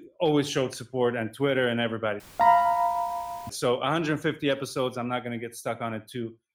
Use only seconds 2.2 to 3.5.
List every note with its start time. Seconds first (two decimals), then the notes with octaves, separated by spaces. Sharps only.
2.40 F5 A#5 B5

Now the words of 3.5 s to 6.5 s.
So 150 episodes. I'm not going to get stuck on it too